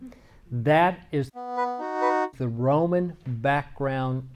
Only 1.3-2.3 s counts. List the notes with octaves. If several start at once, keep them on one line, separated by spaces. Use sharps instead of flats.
B3
B4
D#4 F#4
B4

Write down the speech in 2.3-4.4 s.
the Roman background